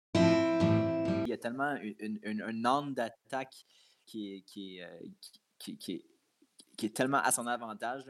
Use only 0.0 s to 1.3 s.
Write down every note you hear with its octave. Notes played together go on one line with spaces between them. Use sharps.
A2 F3 C4 E4
A2 E3 G3
A2 G3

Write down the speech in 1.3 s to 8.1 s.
Il y a tellement une, une, une d'attaque qui qui est qui, qui, est, tellement à son avantage.